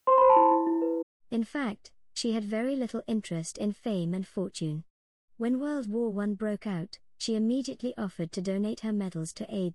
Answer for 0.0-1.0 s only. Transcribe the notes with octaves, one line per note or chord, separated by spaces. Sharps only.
C5 C6
B5
C5
A5
E4
E4
E4
B4